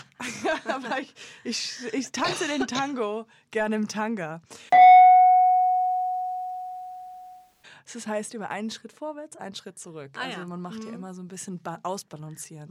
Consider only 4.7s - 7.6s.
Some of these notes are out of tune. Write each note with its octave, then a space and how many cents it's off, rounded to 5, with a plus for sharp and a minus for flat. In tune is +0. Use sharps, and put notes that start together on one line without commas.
F#5 -10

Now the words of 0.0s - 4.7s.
Aber ich, ich, ich tanze den Tango gerne im Tanga.